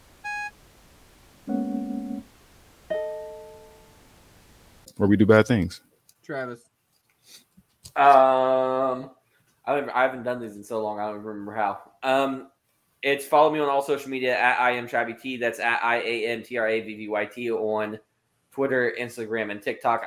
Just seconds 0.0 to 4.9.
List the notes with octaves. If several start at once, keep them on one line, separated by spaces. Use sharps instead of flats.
G#5
G#3 A#3 B3 C#4 C#5 F#5
A4 D#5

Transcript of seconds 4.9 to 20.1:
Where we do bad things. Travis. Um, I haven't, I haven't done these in so long. I don't remember how. Um, it's follow me on all social media at I am Travy T. That's at I A M T R A V V Y T on Twitter, Instagram, and TikTok.